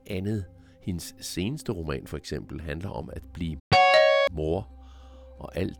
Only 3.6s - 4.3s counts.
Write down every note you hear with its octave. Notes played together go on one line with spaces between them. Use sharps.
C#5 F#5
D#5